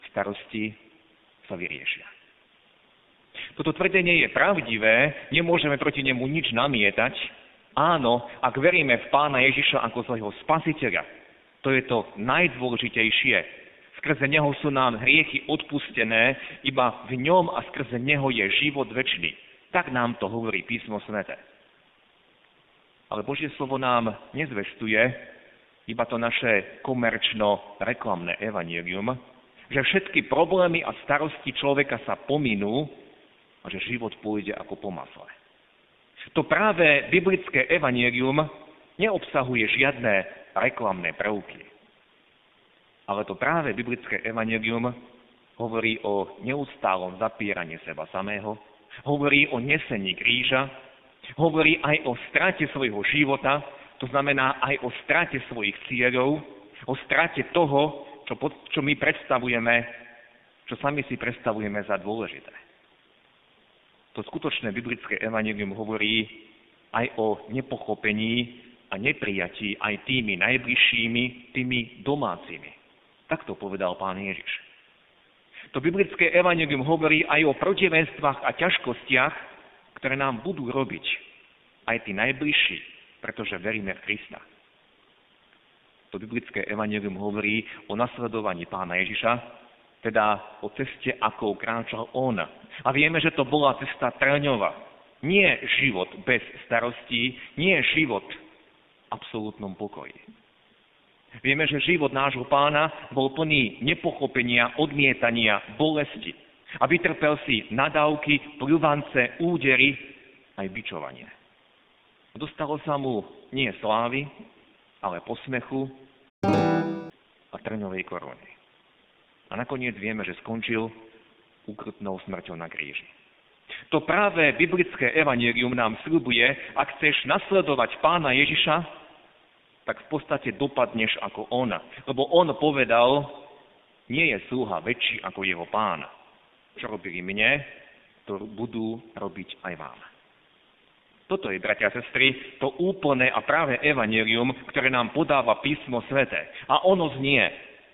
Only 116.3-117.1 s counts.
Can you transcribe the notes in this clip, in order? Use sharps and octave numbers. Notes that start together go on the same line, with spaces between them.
E3 G3 B3 D#4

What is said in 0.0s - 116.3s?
starosti sa vyriešia. Toto tvrdenie je pravdivé, nemôžeme proti nemu nič namietať. Áno, ak veríme v Pána Ježiša ako svojho spasiteľa, to je to najdôležitejšie. Skrze Neho sú nám hriechy odpustené, iba v ňom a skrze Neho je život väčší. Tak nám to hovorí písmo svete. Ale Božie slovo nám nezvestuje iba to naše komerčno-reklamné evanílium, že všetky problémy a starosti človeka sa pominú a že život pôjde ako po masle. To práve biblické evanílium neobsahuje žiadne reklamné prvky. Ale to práve biblické evanílium hovorí o neustálom zapíraní seba samého, hovorí o nesení kríža, Hovorí aj o strate svojho života, to znamená aj o strate svojich cieľov, o strate toho, čo, čo my predstavujeme, čo sami si predstavujeme za dôležité. To skutočné biblické evanelium hovorí aj o nepochopení a neprijatí aj tými najbližšími, tými domácimi. Tak to povedal pán Ježiš. To biblické evanelium hovorí aj o protivenstvách a ťažkostiach, ktoré nám budú robiť aj tí najbližší, pretože veríme v Krista. To biblické evanelium hovorí o nasledovaní pána Ježiša, teda o ceste, akou kráčal on. A vieme, že to bola cesta trňová. Nie život bez starostí, nie život v absolútnom pokoji. Vieme, že život nášho pána bol plný nepochopenia, odmietania, bolesti. A vytrpel si nadávky, pľuvance, údery, aj bičovanie. Dostalo sa mu nie slávy, ale posmechu